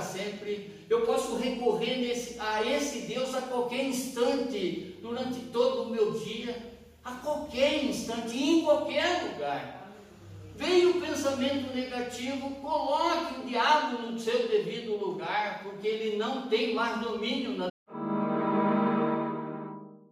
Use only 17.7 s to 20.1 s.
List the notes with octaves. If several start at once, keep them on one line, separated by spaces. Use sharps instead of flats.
D#3 G3 G#3 A#3 D#4 E4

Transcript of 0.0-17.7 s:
sempre. Eu posso recorrer nesse, a esse Deus a qualquer instante, durante todo o meu dia, a qualquer instante, em qualquer lugar. Veio o pensamento negativo, coloque o diabo no seu devido lugar, porque ele não tem mais domínio na